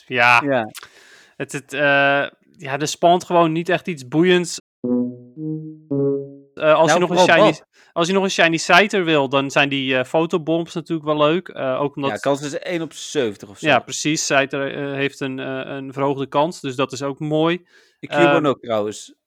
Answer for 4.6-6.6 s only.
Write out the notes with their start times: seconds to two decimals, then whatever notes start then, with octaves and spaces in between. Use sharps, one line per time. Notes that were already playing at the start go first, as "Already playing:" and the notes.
4.83 B2
5.37 D#3
5.91 C#3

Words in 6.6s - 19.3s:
Eh, als, Nou, je nog een shiny, als je nog een shiny Scyther wil, dan zijn die eh, fotobombs natuurlijk wel leuk. ook omdat... Ja, kans is 1 op 70 of zo. Ja, precies. Scyther heeft een, een verhoogde kans, dus dat is ook mooi. Ik Cubone ehm, ook trouwens.